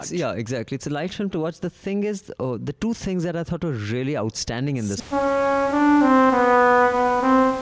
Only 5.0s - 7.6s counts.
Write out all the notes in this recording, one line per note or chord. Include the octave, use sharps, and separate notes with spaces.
C#4
D4
C4
B3
B3
C4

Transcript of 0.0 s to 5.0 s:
it's yeah, exactly. It's a light film to watch. The thing is, oh, the two things that I thought were really outstanding in this